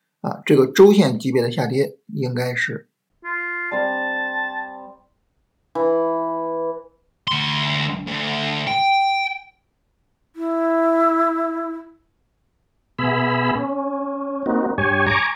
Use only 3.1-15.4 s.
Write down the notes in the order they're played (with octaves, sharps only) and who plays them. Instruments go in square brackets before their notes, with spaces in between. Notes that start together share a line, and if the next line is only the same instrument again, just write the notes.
[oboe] F4
[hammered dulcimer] G3 C4 A#5 [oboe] A5
[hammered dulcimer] E3
[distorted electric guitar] D2 C6
D2
G5
[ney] E4
[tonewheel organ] B2 B3 G#4 E5 B5
C#4
A#3 C4 D#4 F#4
G2 G4 C#5 G#5
G#5 A#5 C#6 D6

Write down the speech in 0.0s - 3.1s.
啊，这个周线级别的下跌应该是